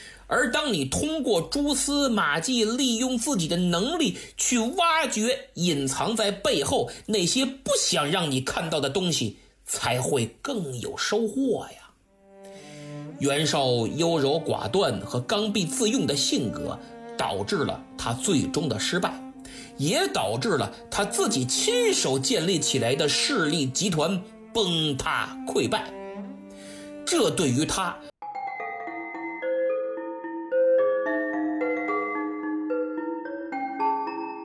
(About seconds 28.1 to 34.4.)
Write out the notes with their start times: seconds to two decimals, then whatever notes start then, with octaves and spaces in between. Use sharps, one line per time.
28.22 G#5
28.35 G5
28.47 F#5
28.60 A4 F5
28.80 F5
28.87 E4 F#5
29.14 E4 F#5
29.42 C5 D5
29.69 A4
29.97 E4
30.24 E4
30.52 C5
30.78 G#4 D5
31.06 D#4 E5
31.33 D#4 F5
31.61 B4 F#5
31.77 F5
31.88 G#4 F#5
32.15 D#4
32.43 D#4
32.70 B4
32.97 E4
33.25 C#5
33.52 C#4 G5
33.79 G#4 A5
34.07 E4 A#5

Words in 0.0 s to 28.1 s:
而当你通过蛛丝马迹，利用自己的能力去挖掘隐藏在背后那些不想让你看到的东西，才会更有收获呀。袁绍优柔寡断和刚愎自用的性格，导致了他最终的失败，也导致了他自己亲手建立起来的势力集团崩塌溃败。这对于他